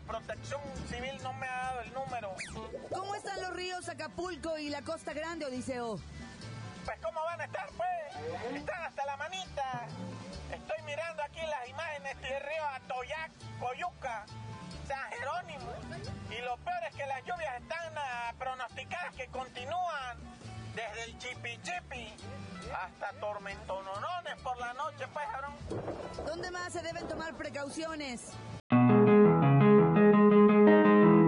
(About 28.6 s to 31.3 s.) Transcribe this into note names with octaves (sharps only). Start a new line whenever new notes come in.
B2
G#3
G#3
E2
C#3
G#3
E2
G#3
G#3
G#3
G#3
D#4
G#3
E3